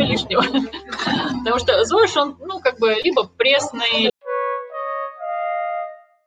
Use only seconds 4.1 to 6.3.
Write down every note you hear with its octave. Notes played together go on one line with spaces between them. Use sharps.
B4 C#5
C#5 D#5
D#5 F5